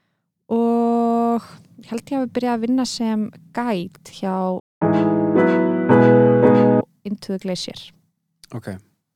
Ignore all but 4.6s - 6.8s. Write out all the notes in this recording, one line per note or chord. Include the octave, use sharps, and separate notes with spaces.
A2 E3 G#3 D#4
F#3 B3 E4 B4
B2 G#3 B3 E4 B4
B2 G#3 B3 D#4